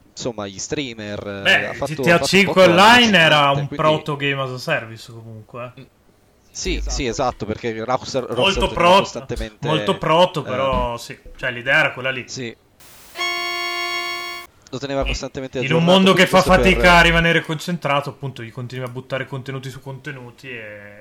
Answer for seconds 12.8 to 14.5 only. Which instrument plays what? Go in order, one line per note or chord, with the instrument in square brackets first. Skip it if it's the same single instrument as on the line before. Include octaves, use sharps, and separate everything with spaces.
[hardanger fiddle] F4 C#6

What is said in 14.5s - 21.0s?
lo teneva costantemente In un mondo che fa questo per- fatica a rimanere concentrato, appunto, gli continui a buttare contenuti su contenuti e,